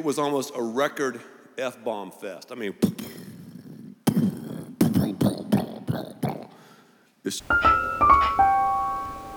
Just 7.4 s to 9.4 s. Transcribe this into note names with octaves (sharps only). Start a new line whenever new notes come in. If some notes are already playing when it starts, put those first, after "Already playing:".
F6
E6
D6
C#6
G5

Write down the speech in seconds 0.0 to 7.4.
was almost a record F bomb fest. I mean, it's